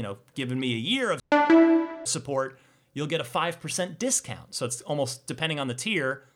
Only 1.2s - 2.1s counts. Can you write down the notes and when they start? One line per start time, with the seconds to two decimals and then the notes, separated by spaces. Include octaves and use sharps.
1.32 D4
1.50 E4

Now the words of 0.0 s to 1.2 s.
know giving me a year of